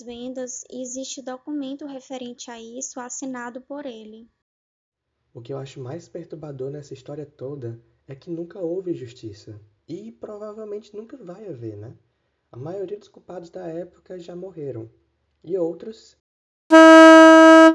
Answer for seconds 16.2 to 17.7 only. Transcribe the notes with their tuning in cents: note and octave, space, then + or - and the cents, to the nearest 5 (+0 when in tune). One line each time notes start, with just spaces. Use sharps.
E4 -40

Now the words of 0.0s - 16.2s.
vendas e existe documento referente a isso assinado por ele. O que eu acho mais perturbador nessa história toda é que nunca houve justiça. E provavelmente nunca vai haver, né? A maioria dos culpados da época já morreram. E outros